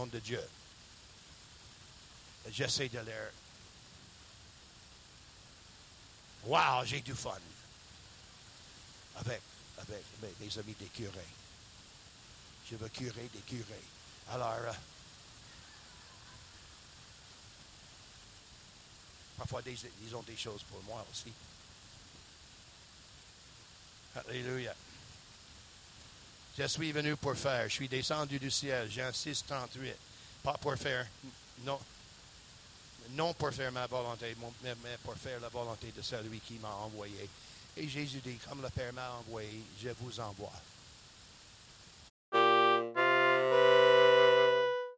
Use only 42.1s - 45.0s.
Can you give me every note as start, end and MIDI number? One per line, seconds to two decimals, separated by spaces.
42.34 42.90 46
42.34 42.76 67
42.97 44.67 48
42.97 43.42 65
43.52 44.92 71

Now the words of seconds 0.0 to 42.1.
de Dieu. J'essaie de leur Wow, j'ai du fun. Avec, avec, des amis des curés. Je veux curer des curés. Alors, euh, parfois, ils ont des choses pour moi aussi. Alléluia. Je suis venu pour faire. Je suis descendu du ciel. Jean 6, 38. Pas pour faire. Non, non pour faire ma volonté, mais pour faire la volonté de celui qui m'a envoyé. Et Jésus dit, comme le Père m'a envoyé, je vous envoie.